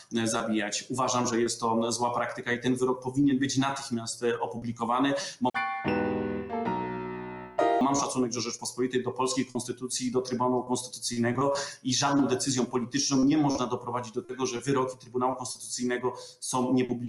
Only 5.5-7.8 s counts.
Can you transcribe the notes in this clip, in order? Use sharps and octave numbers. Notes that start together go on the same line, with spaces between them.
G5 C#6 F#6 A6 C7 D7
E2 G#2 B2 G4 B4 E7
A#3 A4
B1 A#5
E4 F4 G4 A#4 D#5 F5